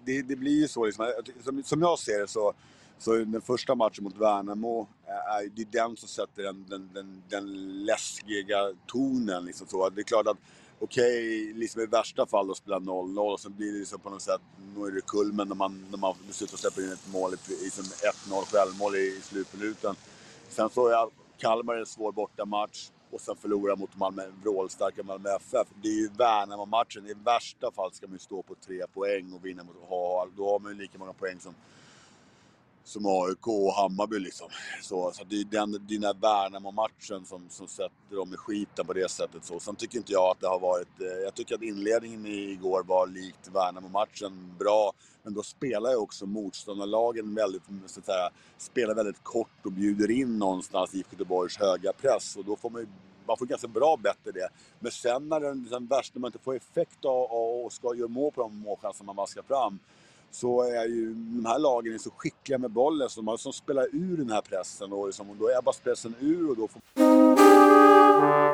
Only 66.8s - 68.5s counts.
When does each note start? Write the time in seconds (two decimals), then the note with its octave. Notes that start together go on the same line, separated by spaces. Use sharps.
66.98 C4 D#4
67.36 D4 G4 G#4
67.67 G#4
68.18 D3